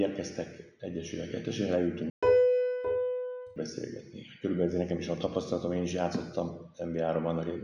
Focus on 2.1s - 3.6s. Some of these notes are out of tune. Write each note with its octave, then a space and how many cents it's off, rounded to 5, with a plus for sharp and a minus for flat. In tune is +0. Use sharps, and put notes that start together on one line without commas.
B4 +15
B4 +20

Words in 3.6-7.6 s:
beszélgetni. Körülbelül nekem is van tapasztalatom, én is játszottam NBA-ra, annak